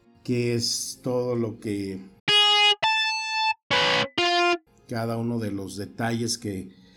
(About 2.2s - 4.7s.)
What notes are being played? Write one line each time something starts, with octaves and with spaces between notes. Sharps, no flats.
G#4
A5
C#4 B4
F4